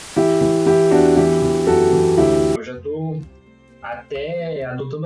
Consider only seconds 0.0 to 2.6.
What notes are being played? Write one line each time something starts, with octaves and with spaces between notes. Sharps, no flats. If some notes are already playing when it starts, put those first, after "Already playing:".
E3 E4 G4
E3
E3 E4 G4
E2 D4 F#4
E3 E4 G4
E3
F#2 F#4 A4
E3
D2 E4 G4